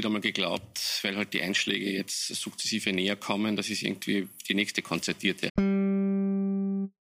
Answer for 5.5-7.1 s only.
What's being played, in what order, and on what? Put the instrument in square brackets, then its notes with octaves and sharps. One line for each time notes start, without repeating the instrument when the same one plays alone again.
[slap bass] G3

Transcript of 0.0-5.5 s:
wieder mal geglaubt, weil halt die Einschläge jetzt sukzessive näher kommen, das ist irgendwie die nächste konzertierte